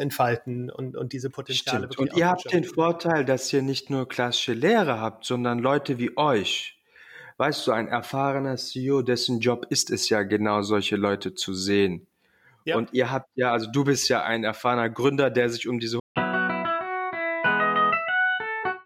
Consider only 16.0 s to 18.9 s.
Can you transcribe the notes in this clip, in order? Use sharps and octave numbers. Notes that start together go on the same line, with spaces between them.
F#3 B3 E4
F#4
E4
E4
F#4
E4
E3 G#3 B3 B4
D#5
D#5
E5
F#5
A4
F#4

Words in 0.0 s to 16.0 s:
entfalten und, und diese Potenziale Stimmt. Und ihr habt den Vorteil, dass ihr nicht nur klassische Lehrer habt, sondern Leute wie euch. Weißt du, ein erfahrener CEO, dessen Job ist es ja genau solche Leute zu sehen ja. Und ihr habt ja, also du bist ja ein erfahrener Gründer, der sich um diese